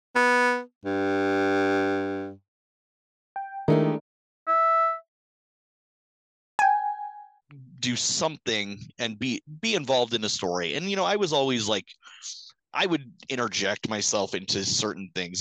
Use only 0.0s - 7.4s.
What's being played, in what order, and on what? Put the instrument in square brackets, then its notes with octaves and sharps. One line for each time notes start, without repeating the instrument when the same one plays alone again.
[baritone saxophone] B3
G2
[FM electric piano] G5
[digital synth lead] D#3 [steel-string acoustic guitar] G#3 A3 G4 [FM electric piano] D4 E4 A#4
[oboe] E5
[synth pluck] G5 G#5